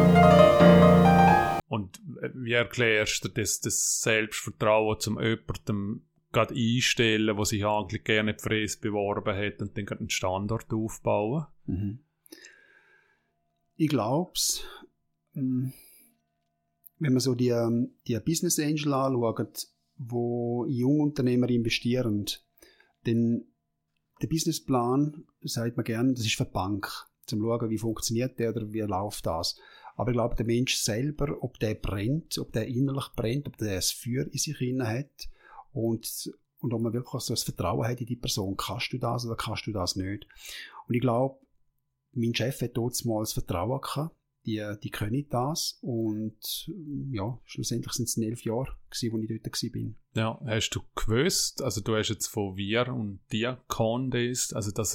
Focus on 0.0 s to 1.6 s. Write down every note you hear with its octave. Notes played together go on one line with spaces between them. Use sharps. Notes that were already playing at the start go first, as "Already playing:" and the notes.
Already playing: F2 D3 F3 A#3 D#5 F5
F5
D#5
D5
D#5
F2 D3 F3 A#3 D5
D#5
G5
G5
G#5